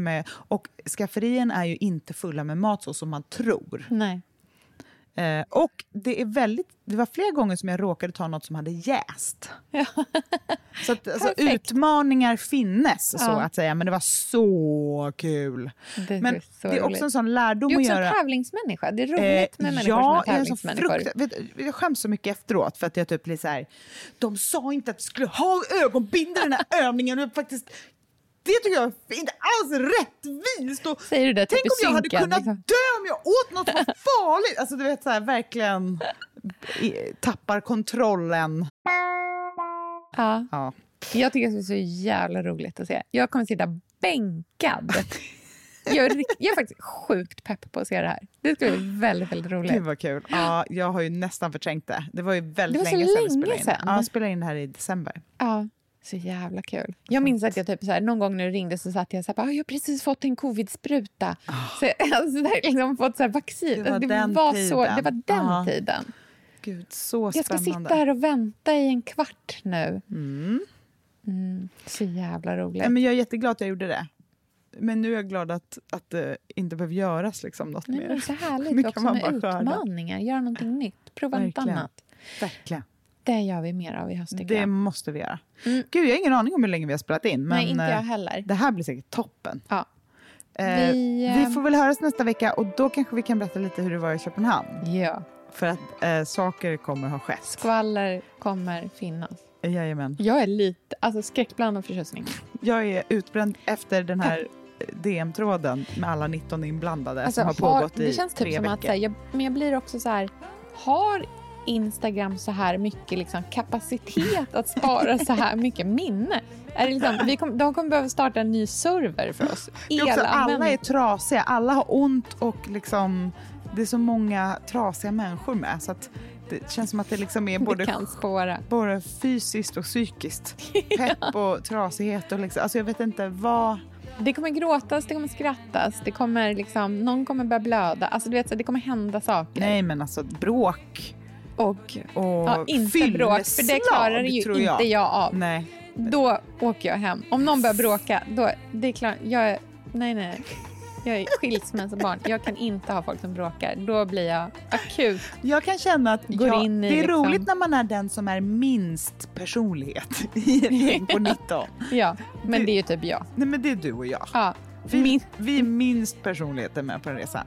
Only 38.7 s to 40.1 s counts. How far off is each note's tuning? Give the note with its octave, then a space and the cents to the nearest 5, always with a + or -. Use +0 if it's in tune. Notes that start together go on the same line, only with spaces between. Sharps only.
F4 +40
F4 -40